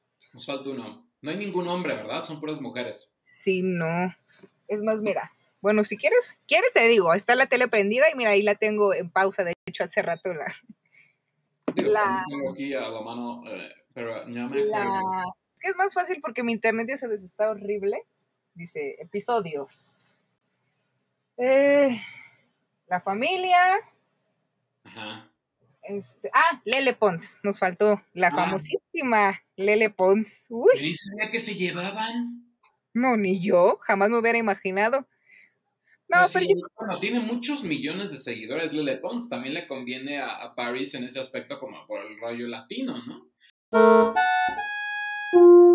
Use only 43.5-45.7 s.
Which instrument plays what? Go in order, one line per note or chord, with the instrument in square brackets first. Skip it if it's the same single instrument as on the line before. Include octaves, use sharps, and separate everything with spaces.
[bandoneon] A3 A#4
F#5 A5
G#5
[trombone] F4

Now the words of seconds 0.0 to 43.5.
Nos falta uno. No hay ningún hombre, ¿verdad? Son puras mujeres. Sí, no. Es más, mira, bueno, si quieres, quieres te digo, está la tele prendida y mira, ahí la tengo en pausa, de hecho hace rato la... la tengo aquí a la mano, eh, pero ya me Es que es más fácil porque mi internet ya sabes está horrible. Dice, episodios. Eh, la familia. Ajá. Este, ah, Lele Pons, nos faltó la ah. famosísima Lele Pons. Uy. ¿Y sabía que se llevaban? No, ni yo, jamás me hubiera imaginado. No, pero, bueno, tiene muchos millones de seguidores Lele Pons, también le conviene a, Paris en ese aspecto como por el rollo latino, ¿no?